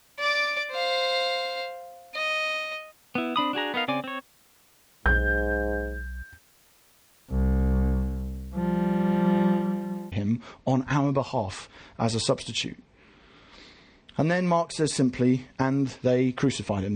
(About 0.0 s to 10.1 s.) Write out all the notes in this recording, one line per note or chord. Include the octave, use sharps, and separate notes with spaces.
D5 D6
C5 F5
D#5
B3 E4
C4 D4 B5 D#6
D4 F#4 G#4 A#5
B3 D#4 A#4 F5
C#3 C4 D5 G#5 D6
C4 C#5
B1 G#2 G6
C2
F3 G3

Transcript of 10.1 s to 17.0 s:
him on our behalf as a substitute. And then Mark says simply, and they crucified him.